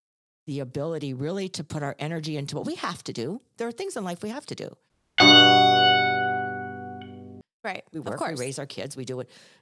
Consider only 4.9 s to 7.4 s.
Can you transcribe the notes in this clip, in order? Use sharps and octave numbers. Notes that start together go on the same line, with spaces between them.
G2 B2 F#5